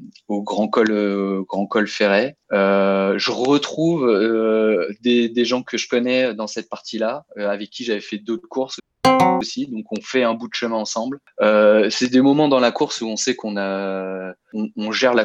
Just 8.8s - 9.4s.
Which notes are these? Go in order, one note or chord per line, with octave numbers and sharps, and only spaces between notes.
C4
F#3